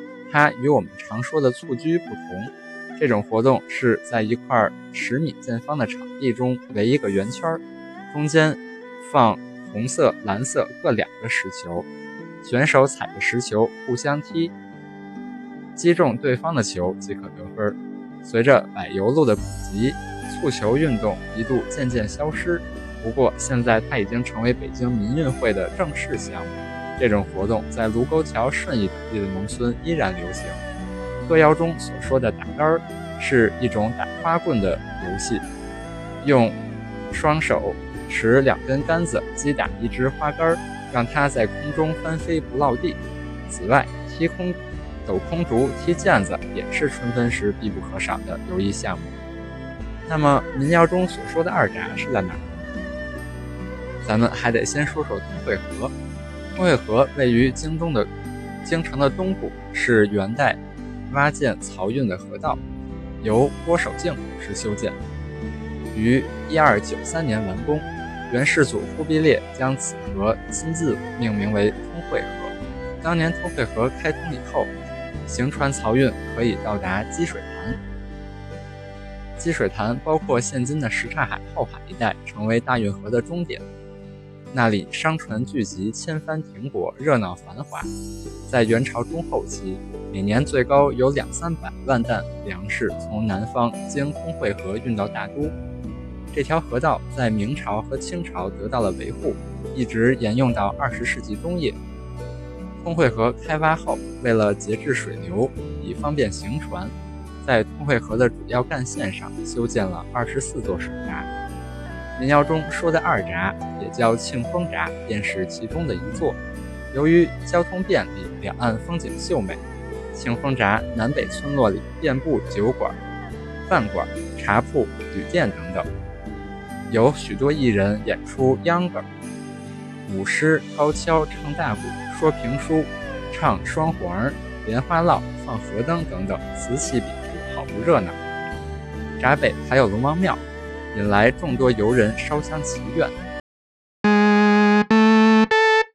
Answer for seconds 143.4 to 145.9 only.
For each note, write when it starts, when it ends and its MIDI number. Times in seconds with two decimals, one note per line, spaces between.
144.04 144.82 56
144.91 145.44 57
145.51 145.81 69